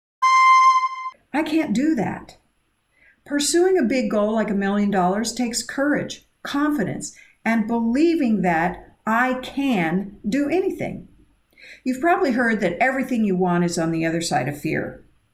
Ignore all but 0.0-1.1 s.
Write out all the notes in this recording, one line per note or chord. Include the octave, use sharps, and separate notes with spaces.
C6